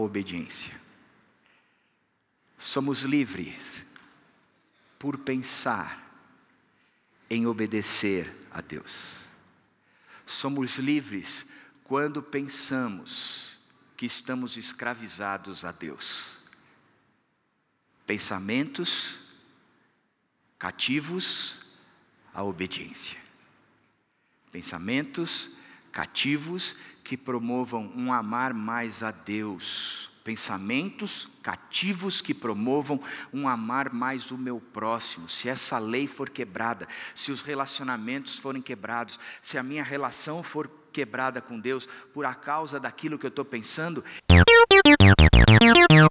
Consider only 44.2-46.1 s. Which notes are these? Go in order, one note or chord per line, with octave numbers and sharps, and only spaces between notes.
F2
A#4
G4
D4
G2
D#2
A#1
A2
A#3
F4
D#3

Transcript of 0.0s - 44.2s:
obediência. Somos livres por pensar em obedecer a Deus. Somos livres quando pensamos que estamos escravizados a Deus. Pensamentos cativos à obediência pensamentos cativos que promovam um amar mais a Deus, pensamentos cativos que promovam um amar mais o meu próximo. Se essa lei for quebrada, se os relacionamentos forem quebrados, se a minha relação for quebrada com Deus por a causa daquilo que eu estou pensando,